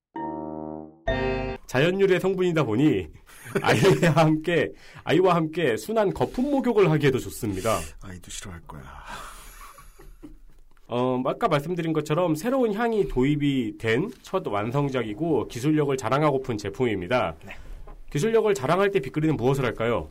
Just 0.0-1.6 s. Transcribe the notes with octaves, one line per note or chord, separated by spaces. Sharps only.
D#2 E4
G1 C3 A#3 G4 E5